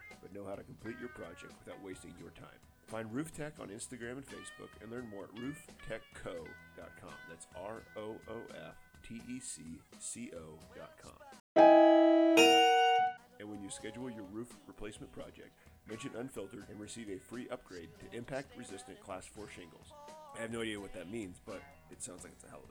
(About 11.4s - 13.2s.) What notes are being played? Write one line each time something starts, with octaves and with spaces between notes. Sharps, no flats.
E4 D#5 G5 G#5
A#4 F#5 D#7